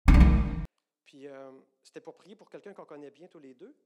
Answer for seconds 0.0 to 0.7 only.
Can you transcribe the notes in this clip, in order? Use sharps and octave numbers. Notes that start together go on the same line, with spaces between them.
C#4
D4
D#3